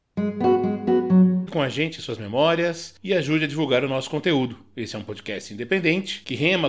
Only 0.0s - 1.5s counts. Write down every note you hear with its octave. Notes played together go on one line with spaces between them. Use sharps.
G#3
B3 F#4
G#3
B3 F#4
F#3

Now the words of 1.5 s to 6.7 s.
com a gente suas memórias e ajude a divulgar o nosso conteúdo. Esse é um podcast independente que rema